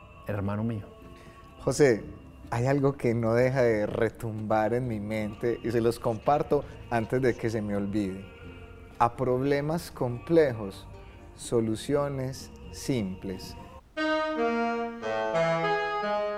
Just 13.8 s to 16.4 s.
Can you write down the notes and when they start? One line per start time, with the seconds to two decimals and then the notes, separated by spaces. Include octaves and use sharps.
13.98 D#4
14.37 A#3
15.02 A2
15.34 E3
15.64 G#4
16.03 G#3